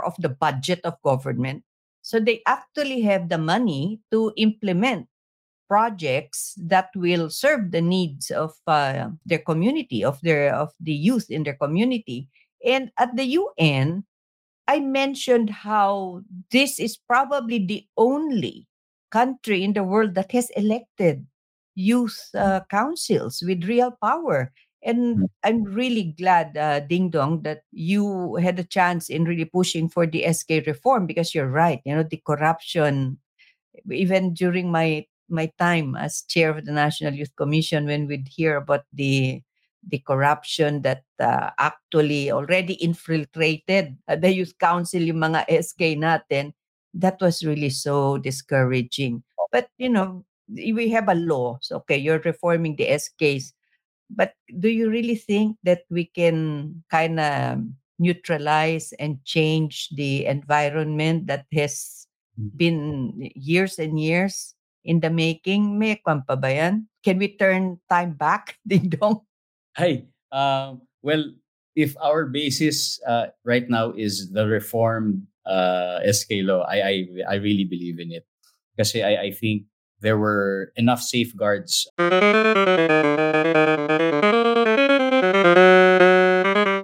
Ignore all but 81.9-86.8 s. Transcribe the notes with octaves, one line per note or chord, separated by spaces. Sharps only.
F3
F#3
G#3
A3
A3
G3
F#3
E3
D#3
D3
D#3
D#3
E3
D#3
D#3
D3
D#3
E3
D3
G#3
A#3
A#3
A#3
A3
C#4
C#4
C4
C4
F#3
G3
F3
F#3
F#3
G3
G#3
G3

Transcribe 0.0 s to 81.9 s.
of the budget of government so they actually have the money to implement projects that will serve the needs of uh, their community of their of the youth in their community and at the UN I mentioned how this is probably the only country in the world that has elected youth uh, councils with real power. And I'm really glad, uh, Dingdong, that you had a chance in really pushing for the SK reform because you're right. You know, the corruption, even during my my time as chair of the National Youth Commission, when we'd hear about the the corruption that uh, actually already infiltrated uh, the youth council, yung mga SK natin, that was really so discouraging. But, you know, we have a law. So, okay, you're reforming the SKs. But do you really think that we can kind of neutralize and change the environment that has hmm. been years and years in the making? May kwan pa ba yan? Can we turn time back, Dingdong? Hi. Um, well, if our basis uh, right now is the reformed uh, SK law, I, I, I really believe in it. Kasi I, I think there were enough safeguards